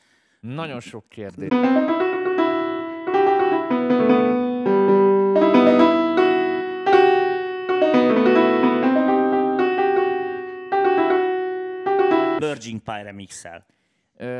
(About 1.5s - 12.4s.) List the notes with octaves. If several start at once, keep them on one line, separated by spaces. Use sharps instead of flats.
B3
C4
D#4
E4
F#4
F#4
F#4
E4
F#4
G4
G4
F#4
E4
B3
B3
A3
B3
G3
G3
D#4
E4
B3
D#4
E4
F#4
G4
F#4
F#4
D#4
B3
A3
B3
F#4
E4
B3
C4
D#4
G4
G4
F#4
G4
F#4
G4
F#4
E4
F#4
G4
F#4
E4